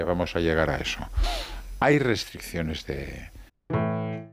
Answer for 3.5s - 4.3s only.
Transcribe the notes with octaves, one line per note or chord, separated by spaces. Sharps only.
A2 E3